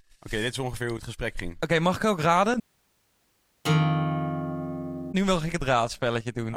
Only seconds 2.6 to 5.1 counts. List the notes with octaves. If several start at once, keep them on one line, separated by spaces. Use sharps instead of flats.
F2 D#3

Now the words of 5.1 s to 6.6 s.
Nu wil ik het raadspelletje doen.